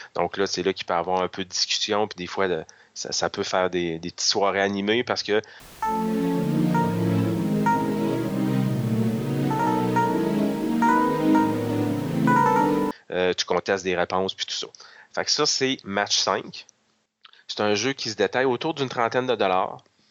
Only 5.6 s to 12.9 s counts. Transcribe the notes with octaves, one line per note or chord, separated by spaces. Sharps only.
F3 A3 C#4 A4
D3 F3 A#3 D#4
A2 F3 A3 C#4 E4 A#4
D#3 G#3 C4
B2 G#3 C#4 E4 A#4
C3 D#3 G3 C4 D#4
A#2 F#3 A3
C#3 F#3 B3 D#4
B2 F#3 B3 D#4 A4
A#4
A4
D#3 G#3 C#4 E4 A#4
F#3 A#3 D#4
A#4
D#3 G#3 C4 D#4 B4
A2 F#3 B3 D4 A#4
C#3 E3 A3 C4
D#3 G3 B3 D4 B4
A#4
A4
A#4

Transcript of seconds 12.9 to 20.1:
euh, tu contestes des réponses, puis tout ça. Fait que ça, c'est match 5. C'est un jeu qui se détaille autour d'une trentaine de dollars,